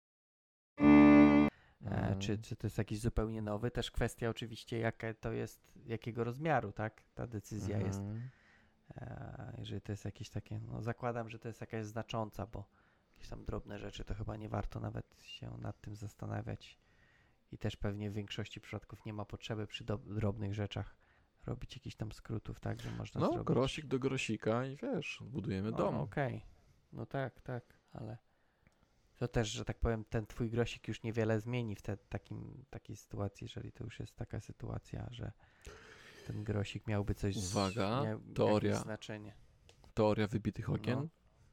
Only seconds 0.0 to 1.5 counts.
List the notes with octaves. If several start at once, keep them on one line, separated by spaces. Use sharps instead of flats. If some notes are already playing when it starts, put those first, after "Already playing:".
D2 D4